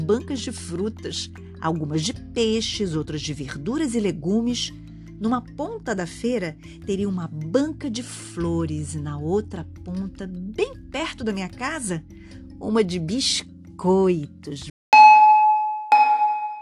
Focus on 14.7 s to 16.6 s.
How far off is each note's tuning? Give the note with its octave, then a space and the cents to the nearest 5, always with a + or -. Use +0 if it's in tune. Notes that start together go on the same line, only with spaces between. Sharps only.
G#5 +45
G#5 +30